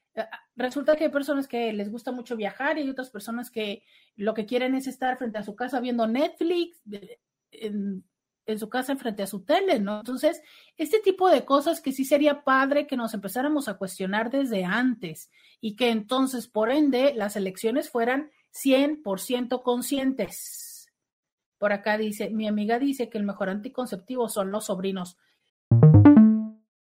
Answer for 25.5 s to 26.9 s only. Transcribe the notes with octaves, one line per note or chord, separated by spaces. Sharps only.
A#2
D#3
G#2
D4
A3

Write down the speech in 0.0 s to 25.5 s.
eh, resulta que hay personas que les gusta mucho viajar y hay otras personas que lo que quieren es estar frente a su casa viendo Netflix, en, su casa frente a su tele, ¿no? Entonces, este tipo de cosas que sí sería padre que nos empezáramos a cuestionar desde antes y que entonces, por ende, las elecciones fueran 100% conscientes. Por acá dice, mi amiga dice que el mejor anticonceptivo son los sobrinos.